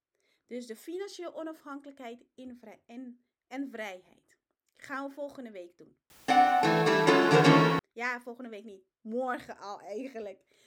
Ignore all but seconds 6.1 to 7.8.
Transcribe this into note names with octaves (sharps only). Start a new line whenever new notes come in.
C4 D5 F#5
E3 A3
E3 G3 A3 E4
F#3 G#3 C#4 F4 A4
D3 E3 F#4 G#4 A#4 C5
D#3 E3 A3 A#3 C#4 F4